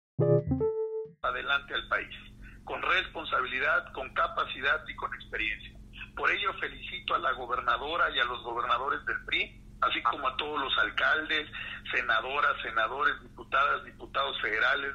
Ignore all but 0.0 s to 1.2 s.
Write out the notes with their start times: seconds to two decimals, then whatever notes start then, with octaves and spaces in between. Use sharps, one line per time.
0.19 B2 D#3 F4 G#4 D5
0.47 E2 C#3 C4
0.61 A4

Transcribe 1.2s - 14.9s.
adelante al país, con responsabilidad, con capacidad y con experiencia. Por ello felicito a la gobernadora y a los gobernadores del PRI, así como a todos los alcaldes, senadoras, senadores, diputadas, diputados federales,